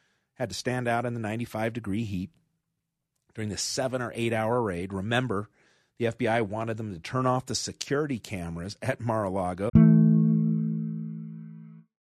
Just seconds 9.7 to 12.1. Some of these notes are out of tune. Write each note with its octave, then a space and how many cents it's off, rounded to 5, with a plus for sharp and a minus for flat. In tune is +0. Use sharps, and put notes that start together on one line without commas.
E3 -35 A3 -5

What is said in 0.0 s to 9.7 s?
had to stand out in the 95 degree heat during the seven or eight hour raid. Remember, the FBI wanted them to turn off the security cameras at Mar a Lago.